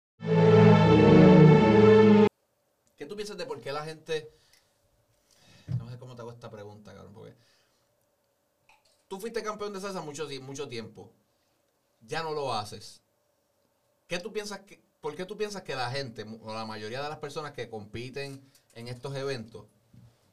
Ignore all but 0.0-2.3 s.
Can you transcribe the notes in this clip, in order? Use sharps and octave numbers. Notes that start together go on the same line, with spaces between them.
A2 E3 G#3 A4
D#2 D#3 F#3
A2 G#3 A4
A4
G#3 G#4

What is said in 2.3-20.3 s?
¿Qué tú piensas de por qué la gente. No sé cómo te hago esta pregunta, cabrón, porque. Tú fuiste campeón de salsa mucho, ti- mucho tiempo. Ya no lo haces. ¿Qué tú piensas que, ¿Por qué tú piensas que la gente, o la mayoría de las personas que compiten en estos eventos,